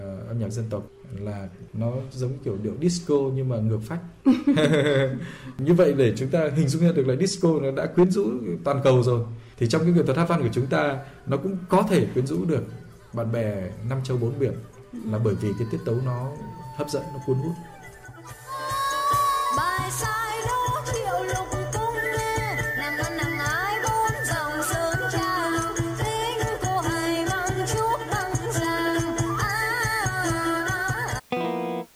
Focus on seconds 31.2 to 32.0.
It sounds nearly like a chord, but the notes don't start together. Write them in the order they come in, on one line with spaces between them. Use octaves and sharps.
B3 F3 E4 A#3